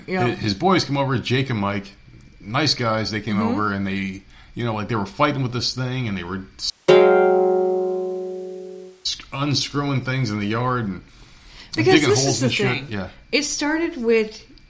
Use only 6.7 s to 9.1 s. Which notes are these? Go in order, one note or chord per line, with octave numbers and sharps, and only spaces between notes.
F#3 G#3 F5 G5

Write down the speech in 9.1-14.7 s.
unscrewing things in the yard and because digging this holes is the and shit. Yeah, It started with